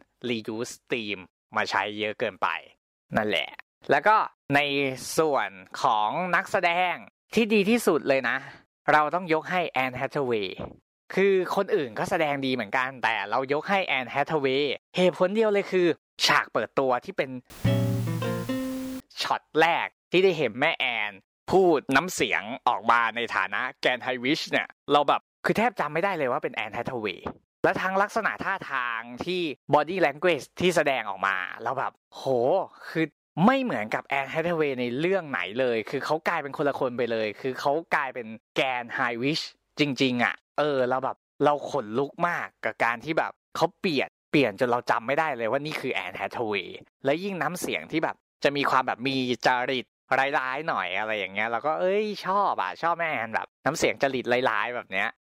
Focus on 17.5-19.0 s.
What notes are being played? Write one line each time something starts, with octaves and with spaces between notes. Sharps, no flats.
G2 A#2 F#3 B3 C#4 E5
E3
F3 A#3 C5
C4